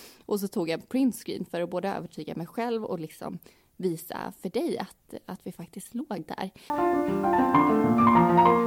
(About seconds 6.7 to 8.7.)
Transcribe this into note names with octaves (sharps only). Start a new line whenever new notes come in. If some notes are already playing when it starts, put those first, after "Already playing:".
Already playing: D4 A5
F4
D4
G3
F4 G5
A5
C4 G5
D3 C6
A3
A#2
A#2 D6
C6
F3 A#5
F3
A#5
A#3 C6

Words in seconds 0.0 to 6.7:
Och så tog jag en printscreen för att både övertyga mig själv och liksom visa för dig att, att vi faktiskt låg där.